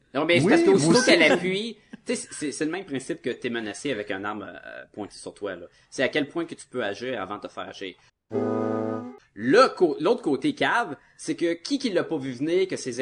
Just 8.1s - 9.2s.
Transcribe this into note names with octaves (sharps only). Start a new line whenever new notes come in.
A2 B3 G4 G#4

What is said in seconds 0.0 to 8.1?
Non, mais c'est Oui, parce qu'aussitôt moi aussi. qu'elle appuie, tu sais, c'est, c'est le même principe que t'es menacé avec un arme euh, pointée sur toi, là. C'est à quel point que tu peux agir avant de te faire agir.